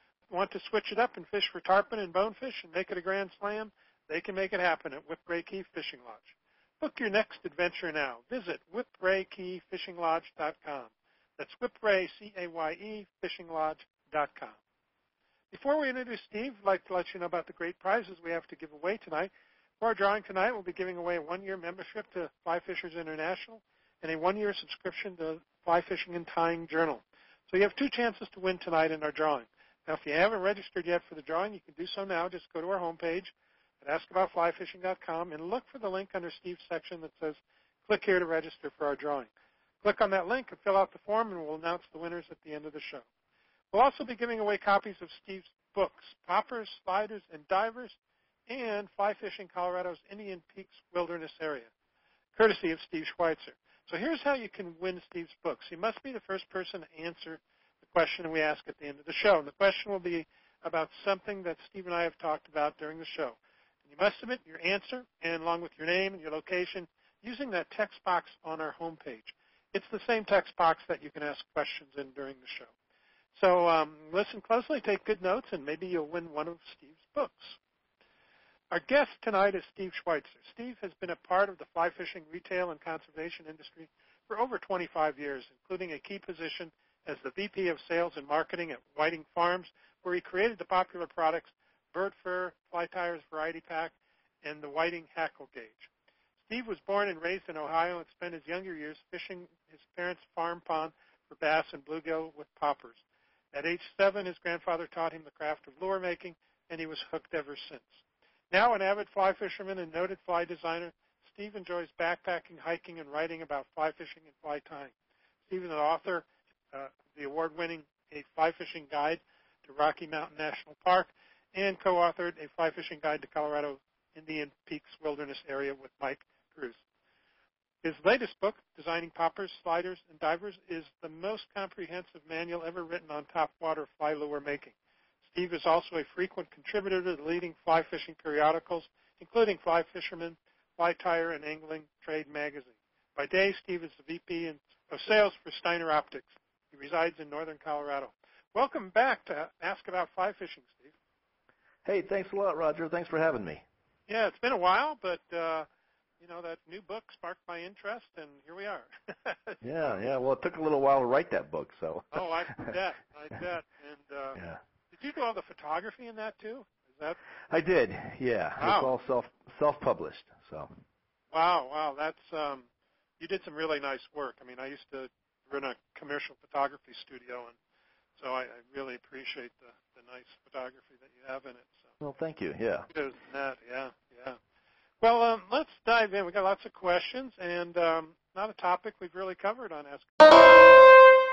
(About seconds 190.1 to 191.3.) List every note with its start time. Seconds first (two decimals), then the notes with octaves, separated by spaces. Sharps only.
190.20 D#4
190.31 C#4 E4 C5